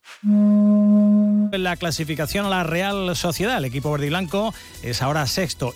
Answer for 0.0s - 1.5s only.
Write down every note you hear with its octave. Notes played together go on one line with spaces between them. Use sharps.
G#3